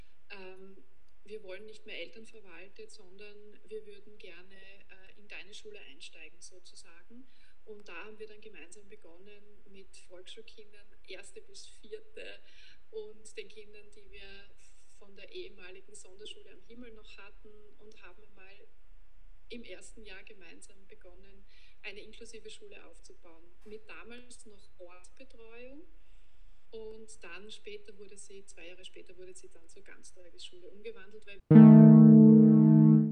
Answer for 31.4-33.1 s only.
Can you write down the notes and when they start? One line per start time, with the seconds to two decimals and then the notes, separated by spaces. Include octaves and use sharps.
31.51 D#3 A3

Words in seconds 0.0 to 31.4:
ähm, wir wollen nicht mehr elternverwaltet, sondern wir würden gerne äh, in deine Schule einsteigen sozusagen. Und da haben wir dann gemeinsam begonnen mit Volksschulkindern, erste bis vierte und den Kindern, die wir von der ehemaligen Sonderschule am Himmel noch hatten und haben mal im ersten Jahr gemeinsam begonnen, eine inklusive Schule aufzubauen. Mit damals noch Ortbetreuung und dann später wurde sie, zwei Jahre später wurde sie dann zur Ganztagesschule umgewandelt, weil